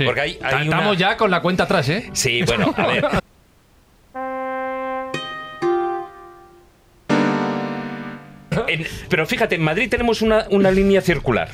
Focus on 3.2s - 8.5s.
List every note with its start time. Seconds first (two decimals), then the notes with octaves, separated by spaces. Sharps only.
4.16 C4
5.14 D#5
5.62 F4 G4
7.09 D3 G3 A#3 B3 D4 D#4